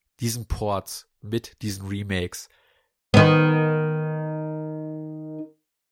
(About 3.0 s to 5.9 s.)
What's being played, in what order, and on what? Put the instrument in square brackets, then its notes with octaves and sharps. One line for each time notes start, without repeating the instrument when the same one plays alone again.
[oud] D#3 B3